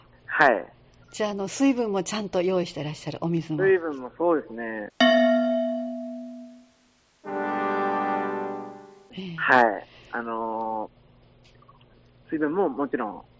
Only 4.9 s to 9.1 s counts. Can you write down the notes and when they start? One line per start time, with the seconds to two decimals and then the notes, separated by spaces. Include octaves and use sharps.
5.00 B3 E5 F5
7.26 B2 D3 G3 G#3 D4 G4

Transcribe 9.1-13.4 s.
えー、はい。あのー、水分ももちろん、